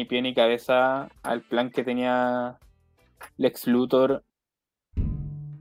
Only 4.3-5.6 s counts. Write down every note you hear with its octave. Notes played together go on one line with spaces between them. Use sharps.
D3 D#4